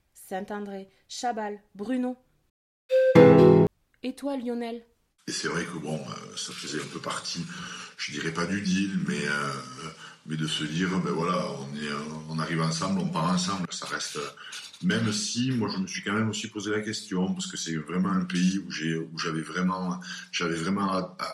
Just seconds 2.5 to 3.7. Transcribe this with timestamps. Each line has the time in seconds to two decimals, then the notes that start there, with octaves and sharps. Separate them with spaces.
2.90 C5
3.15 G#2 C3 E3 B4
3.38 F#4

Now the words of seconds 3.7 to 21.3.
Et toi, Lionel? Et c'est vrai que bon, euh, ça faisait un peu partie, je dirais pas du deal, mais euh, mais de se dire, ben voilà, on est, on arrive ensemble, on part ensemble. Ça reste, même si moi je me suis quand même aussi posé la question parce que c'est vraiment un pays où j'ai, où j'avais vraiment, j'avais vraiment